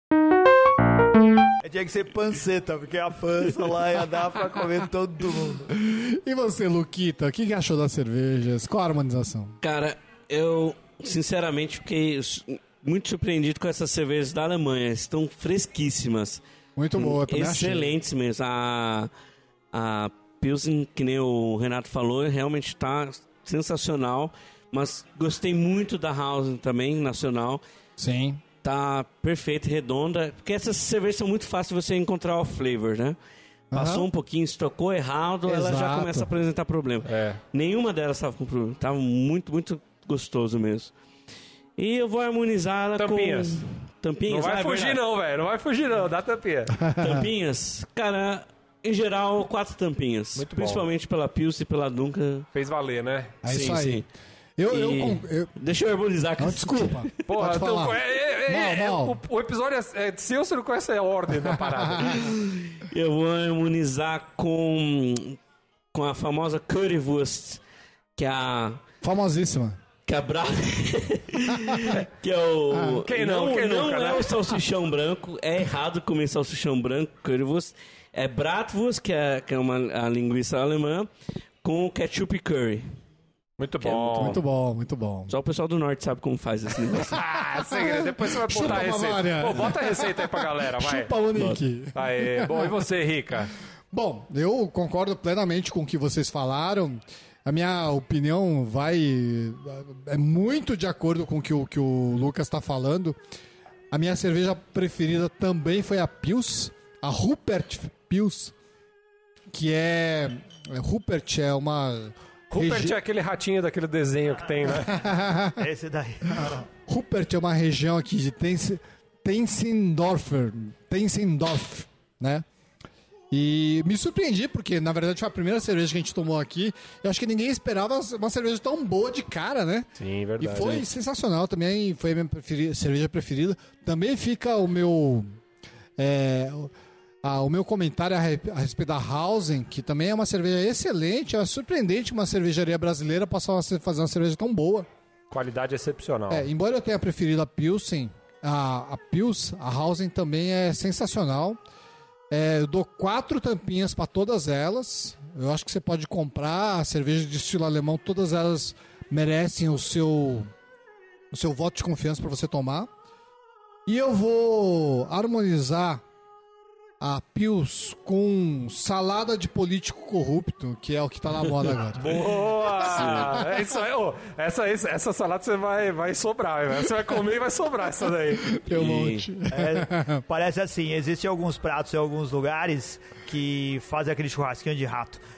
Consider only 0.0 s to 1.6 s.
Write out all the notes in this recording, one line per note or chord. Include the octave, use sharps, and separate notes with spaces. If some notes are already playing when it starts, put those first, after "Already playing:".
D#4
F#4
C5
C#6
A#1
A#4
A3
G5